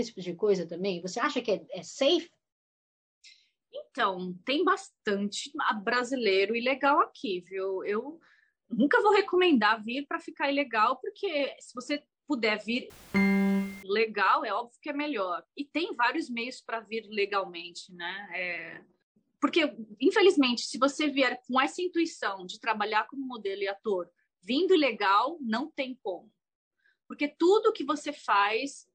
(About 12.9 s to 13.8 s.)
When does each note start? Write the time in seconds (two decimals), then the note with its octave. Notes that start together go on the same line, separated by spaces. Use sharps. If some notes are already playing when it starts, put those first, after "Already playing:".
13.14 G3 C7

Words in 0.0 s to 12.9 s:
esse tipo de coisa também? Você acha que é, é safe? Então, tem bastante brasileiro ilegal aqui, viu? Eu nunca vou recomendar vir para ficar ilegal, porque se você puder vir